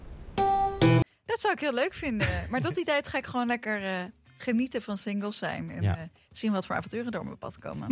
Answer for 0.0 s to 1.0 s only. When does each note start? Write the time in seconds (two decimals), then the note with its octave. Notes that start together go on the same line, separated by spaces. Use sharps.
0.38 G4
0.81 B2 E3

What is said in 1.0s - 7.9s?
Dat zou ik heel leuk vinden. Maar tot die tijd ga ik gewoon lekker eh, genieten van singles zijn. En Ja. eh, zien wat voor avonturen door mijn pad komen.